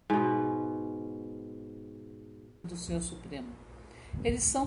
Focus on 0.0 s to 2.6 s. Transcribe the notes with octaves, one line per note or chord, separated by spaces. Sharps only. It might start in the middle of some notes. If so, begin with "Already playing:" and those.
G#2 B2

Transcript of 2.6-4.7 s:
do Senhor Supremo. Eles são,